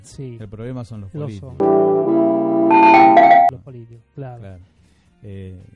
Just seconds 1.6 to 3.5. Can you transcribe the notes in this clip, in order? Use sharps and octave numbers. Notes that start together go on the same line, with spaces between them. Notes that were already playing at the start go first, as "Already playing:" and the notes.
Already playing: A2 E3 G3 D4 G4
C#3 G3 A#3 E4
A5
A5
G5
F5
G5
F5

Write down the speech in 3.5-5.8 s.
los políticos, claro. Claro. Eh,